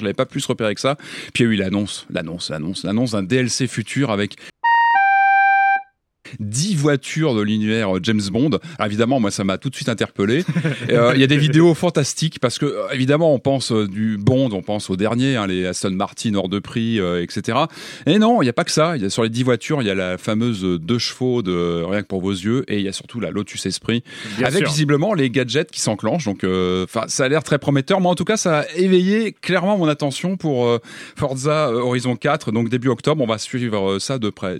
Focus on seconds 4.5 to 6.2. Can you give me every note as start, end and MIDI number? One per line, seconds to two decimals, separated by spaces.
4.64 4.94 82
4.95 5.76 79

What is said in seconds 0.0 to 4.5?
Je l'avais pas plus repéré que ça. Puis il y a eu l'annonce, l'annonce, l'annonce, l'annonce d'un DLC futur avec